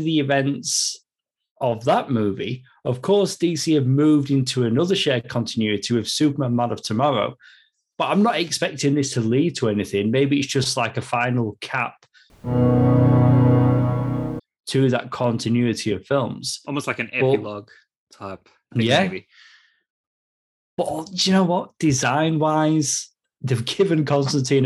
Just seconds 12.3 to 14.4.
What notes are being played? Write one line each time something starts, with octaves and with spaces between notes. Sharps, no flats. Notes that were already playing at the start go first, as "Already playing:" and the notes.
G1 F#2 B2 D#3 B3 C#4